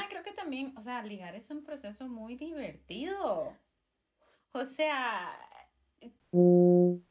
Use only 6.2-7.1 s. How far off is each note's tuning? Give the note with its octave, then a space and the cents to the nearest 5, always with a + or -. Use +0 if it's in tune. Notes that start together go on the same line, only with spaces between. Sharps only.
F3 +25